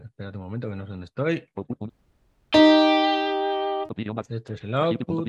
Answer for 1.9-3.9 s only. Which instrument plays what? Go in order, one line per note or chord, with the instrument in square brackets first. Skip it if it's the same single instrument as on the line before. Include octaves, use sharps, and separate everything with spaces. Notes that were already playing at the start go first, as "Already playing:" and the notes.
[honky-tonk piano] D#4 [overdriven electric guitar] G4